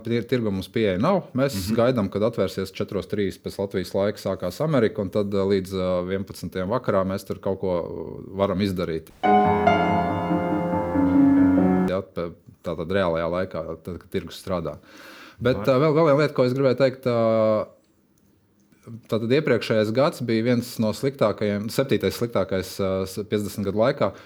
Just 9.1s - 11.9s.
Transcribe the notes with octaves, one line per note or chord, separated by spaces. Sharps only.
G#3 F#5
F2
F2 F5
F2
F2
F3
F3
F2
F#2
C#3
F#2
F#3